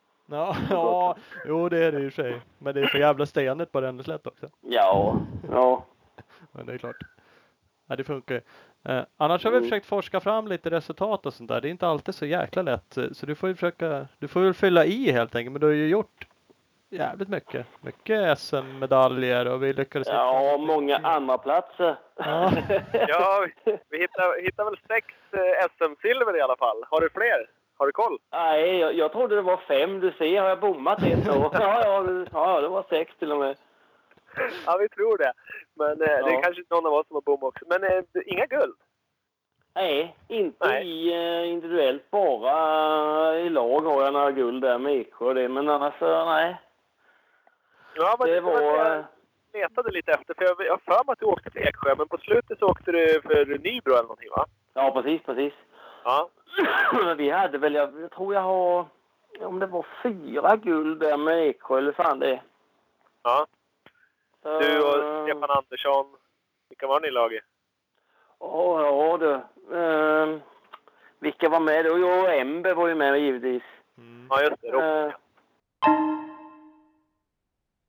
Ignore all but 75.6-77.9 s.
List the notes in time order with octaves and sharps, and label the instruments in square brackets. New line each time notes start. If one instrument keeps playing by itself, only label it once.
[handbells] D#4 D#5 A5 C6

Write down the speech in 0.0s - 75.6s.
Ja, ja, jo det är det i och för sig. Men det är för jävla stenigt på Ränneslätt också. Ja, ja. Men det är klart. Ja, det funkar ju. Eh, annars har vi Mm. försökt forska fram lite resultat och sånt där. Det är inte alltid så jäkla lätt. Så du får ju försöka, du får väl fylla i helt enkelt. Men du har ju gjort jävligt mycket. Mycket SM-medaljer och vi lyckades Ja, många andra platser. Ja. Ja, vi, vi hittar, hittar väl sex eh, SM-silver i alla fall. Har du fler? Har du koll? Nej, jag, jag trodde det var fem. Du ser, har jag bommat ett år? Ja, ja, det- ja, det var sex till och med. Ja, vi tror det. Men eh, det är Ja. kanske någon av oss som har bom också. Men eh, inga guld. Nej, inte Nej. i eh, individuellt. Bara i lag har jag några guld där med Eksjö och det. Men annars nej. Ja, men Det det var... jag letade lite efter. För jag har för mig att du åkte till Eksjö, men på slutet så åkte du för Nybro eller någonting va? Ja, precis, precis. Ja. Vi hade väl, jag, jag tror jag har... Om det var fyra guld där med Eksjö eller fan det ja. Så- Du och Stefan Andersson. Vilka var ni i laget? Ja, ja du. Ehm, vilka var med då? Jag och Embe var ju med givetvis. Mm. Ja, just det.